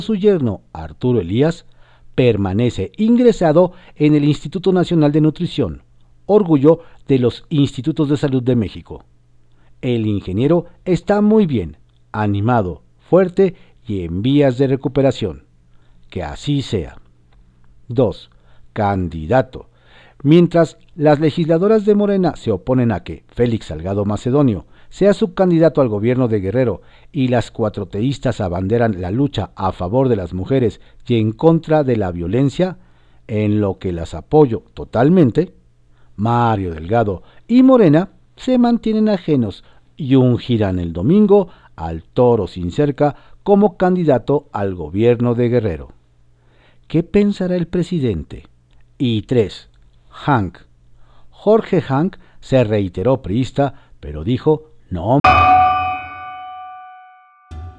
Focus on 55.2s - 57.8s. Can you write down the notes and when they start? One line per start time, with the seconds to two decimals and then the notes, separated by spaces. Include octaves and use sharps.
55.24 F#5 D6 D#7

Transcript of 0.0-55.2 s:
su yerno Arturo Elías, permanece ingresado en el Instituto Nacional de Nutrición, orgullo de los Institutos de Salud de México. El ingeniero está muy bien, animado, fuerte y en vías de recuperación. Que así sea. 2. Candidato. Mientras las legisladoras de Morena se oponen a que Félix Salgado Macedonio sea subcandidato al gobierno de Guerrero y las cuatroteístas abanderan la lucha a favor de las mujeres y en contra de la violencia, en lo que las apoyo totalmente, Mario Delgado y Morena se mantienen ajenos y ungirán el domingo al toro sin cerca como candidato al gobierno de Guerrero. ¿Qué pensará el presidente? Y 3. Hank. Jorge Hank se reiteró priista, pero dijo, no